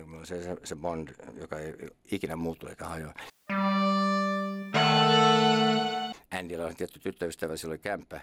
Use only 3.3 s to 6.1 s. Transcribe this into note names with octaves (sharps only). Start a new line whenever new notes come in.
G3 D5
D#3 A3 A4 F#5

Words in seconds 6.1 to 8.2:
Andyllä on tietty tyttöystävä, sillä oli kämppä.